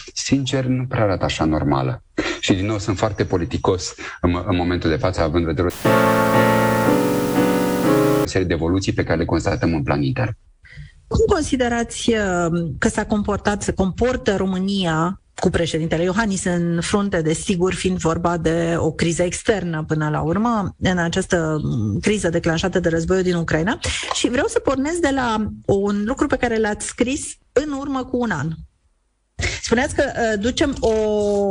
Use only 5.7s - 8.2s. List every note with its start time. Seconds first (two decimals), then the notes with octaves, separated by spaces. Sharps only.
5.85 A#2 F3 A3 C#4
6.34 A#2 F3 A3 C#4
6.84 C#3 F#3 B3 D4
7.34 C#3 F#3 B3 D4
7.84 C3 D#3 G#3 C#4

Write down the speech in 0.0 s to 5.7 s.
sincer, nu prea arată așa normală. Și din nou sunt foarte politicos în, în momentul de față, având în vedere o